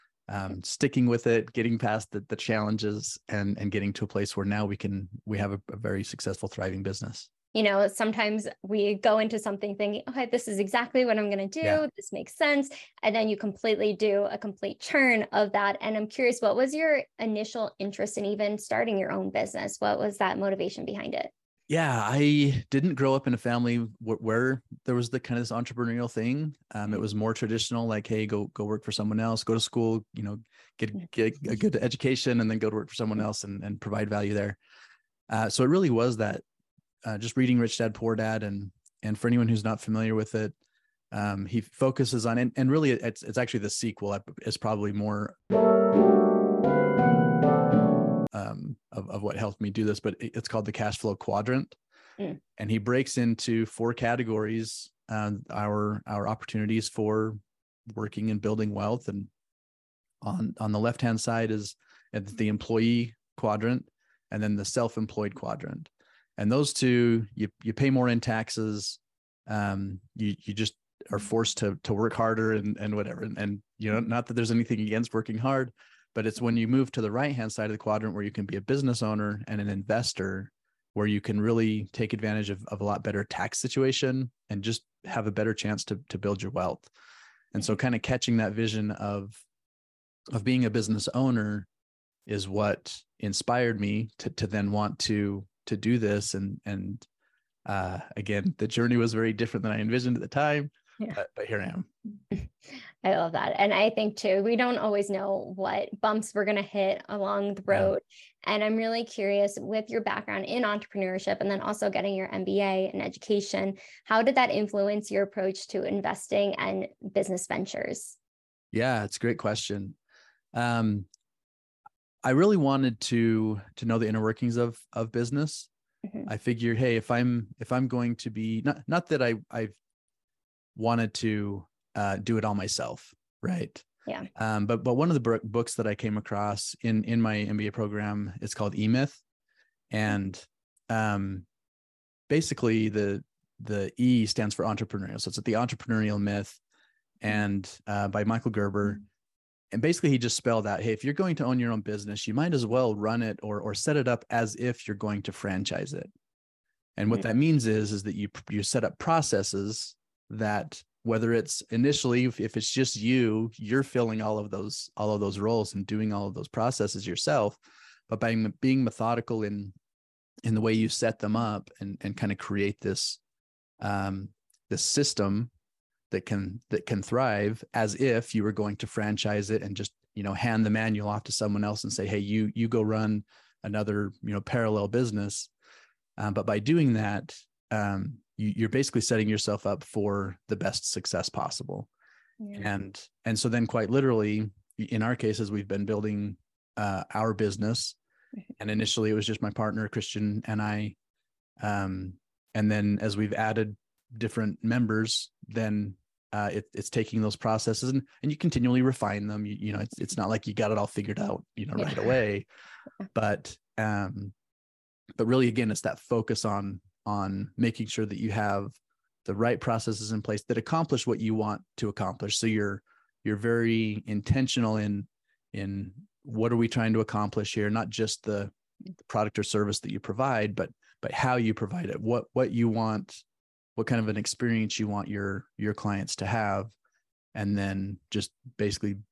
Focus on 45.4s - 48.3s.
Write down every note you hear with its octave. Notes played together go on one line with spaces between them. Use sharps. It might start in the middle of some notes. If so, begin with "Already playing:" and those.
G3 A#3 A4 A#4 C#5 E5
G#3 A3 B3 D4 F#4 G4
D3 C4 B4 F5
C3 E3 A#3 B3 F#5
C4 A4 D5 F#5
B2 F#3 A3 D4 C#5